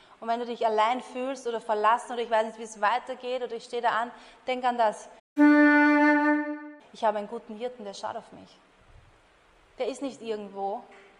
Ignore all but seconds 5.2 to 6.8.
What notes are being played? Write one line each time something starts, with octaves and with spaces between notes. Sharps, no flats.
D4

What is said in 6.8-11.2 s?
Ich habe einen guten Hirten, der schaut auf mich. Der ist nicht irgendwo